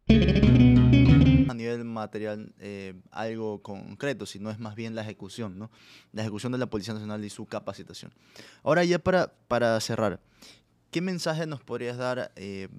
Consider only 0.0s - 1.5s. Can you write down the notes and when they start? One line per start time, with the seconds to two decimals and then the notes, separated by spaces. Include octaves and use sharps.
0.09 C#2 C#3 A3
0.22 F3
0.28 F#3
0.35 G3
0.42 C#2 B2 G#3
0.55 C4
0.59 B3
0.76 C#2 B2
0.93 C#4
1.09 D#2 C#3 B3
1.21 B3
1.25 C4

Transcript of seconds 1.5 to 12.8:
a nivel material eh, algo concreto, sino es más bien la ejecución, ¿no? La ejecución de la Policía Nacional y su capacitación. Ahora ya para, para cerrar, ¿qué mensaje nos podrías dar eh,